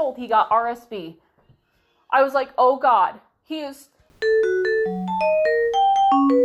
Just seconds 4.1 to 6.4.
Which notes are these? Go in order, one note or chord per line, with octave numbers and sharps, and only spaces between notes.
A4
F#4
A4
F#3
A5
D#5
A#4
G5
G5
C#4
B4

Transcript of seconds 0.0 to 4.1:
old. He got RSV. I was like, oh God, he is.